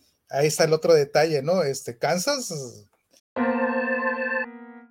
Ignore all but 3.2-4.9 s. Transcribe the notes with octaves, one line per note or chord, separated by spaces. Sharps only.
A#3 B3 C5 A5